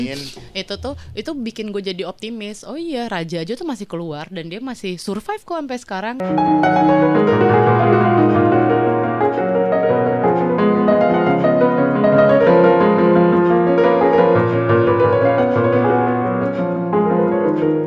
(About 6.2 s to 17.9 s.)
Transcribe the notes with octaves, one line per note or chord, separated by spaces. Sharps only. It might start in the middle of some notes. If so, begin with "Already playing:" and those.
Already playing: F#3
D#3
G#5
D#3
F#3 F#5
G#5
D#3
C#5
D#3 B4
G#3 A#4
A#4
A#2
F#4
A#2 G#4
A#2 B4
F4
G#3
F#4
G#3 F4
A#2 D#4
D#4
A#2 F4
F4
C#4 F#4
C#4 A#4
A#3
A#3
C#4 G#4
F#3 F#4
C#4 A#4
C#4 D#5
A#4
B2 B4
C#4 A#4
F3 G#4
B3
B4
G#3
B3
D#5
G#3
F5
F3 F#5
C#3 F5
B3 D#5
B3 B4
C#3 C#5
G#3
D#5
C#3
D#5
C#4 C#5
A#4
F3 B4
F3 A#4
G#3
F3
F3
F3
A#3
C#4
A#4
A#3 B4
C#4 G#4
A#4
F3 B4
A#2
C#4
A#2
A#2 B4
B4
A#2
C#5
C#4 F5
B3 F#5
A#2
C#5
B3
G#4
B3 F#4
B3
F#3
C#4
F3
F3
G#3 G#4
A#4
F3
B4
F3 C#5
D#3 B4
D#3 A#4